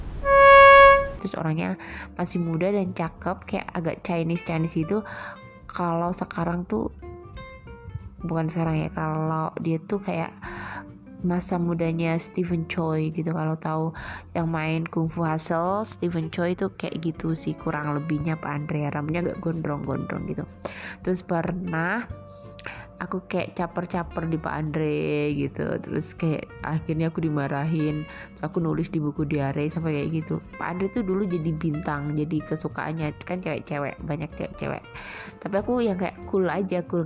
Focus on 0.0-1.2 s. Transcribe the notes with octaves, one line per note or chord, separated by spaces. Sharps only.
C#5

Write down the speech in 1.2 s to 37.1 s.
Terus orangnya masih muda dan cakep kayak agak Chinese Chinese itu kalau sekarang tuh bukan sekarang ya kalau dia tuh kayak masa mudanya Stephen Choi gitu. Kalau tahu yang main Kung Fu Hustle Stephen Choi itu kayak gitu sih kurang lebihnya Pak Andre rambutnya agak gondrong-gondrong gitu. Terus pernah aku kayak caper-caper di Pak Andre gitu. Terus kayak akhirnya aku dimarahin. Terus aku nulis di buku diare sampai kayak gitu. Pak Andre tuh dulu jadi bintang jadi kesukaannya kan cewek-cewek banyak cewek-cewek. Tapi aku yang kayak cool aja cool.